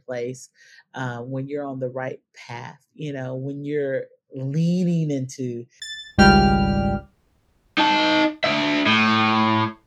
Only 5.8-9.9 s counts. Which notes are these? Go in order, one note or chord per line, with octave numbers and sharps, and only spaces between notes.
A6
G#1 C#2 G3 G4 F6
D#4 A5
D4 E5
A2